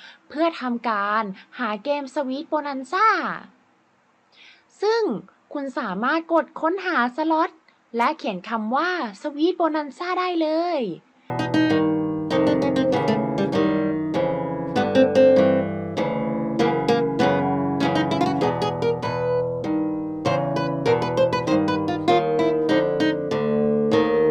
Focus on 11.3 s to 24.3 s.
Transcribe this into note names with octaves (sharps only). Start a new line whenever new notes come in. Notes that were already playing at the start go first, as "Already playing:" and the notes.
Already playing: E2 B2
D#4
D#4
G2 D#3
F2 C3 D#3 D#4
D4
C#4
C4
D#2 C#3 E3 B3
A3
G3
F#2 D#3 G3
F2 C#3 E3
G2 D3 B3
C4
C4
G2 E3
D2 C#3 E3
F#2 C#3 E3 A#3
A#3
F#2 C#3 E3 B3
F#2 C#3 E3 C#4
D#4
E4
F4
F#4
E2 B2 G#4
G#4
A#4
E2 B2 B4
G2 D#3
E2 C#3 E3 C5
B4
E2 B2 A#4
B4
C5
B4
G2 D#3 C5
B4
F4
D#2 D#3 F4
E4
F2 D3 D#4
D#4
D2 D3
D#2 D#3